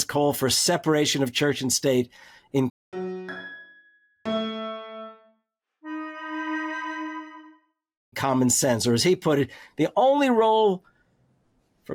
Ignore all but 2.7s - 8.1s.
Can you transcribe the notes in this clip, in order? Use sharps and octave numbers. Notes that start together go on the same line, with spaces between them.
F#3
G#6
A3
D#4 B5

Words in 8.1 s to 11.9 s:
common sense. Or as he put it, the only role for